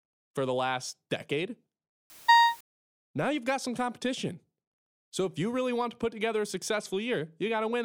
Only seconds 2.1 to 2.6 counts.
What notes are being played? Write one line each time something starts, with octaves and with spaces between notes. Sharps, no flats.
A#5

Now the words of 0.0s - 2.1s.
for the last decade.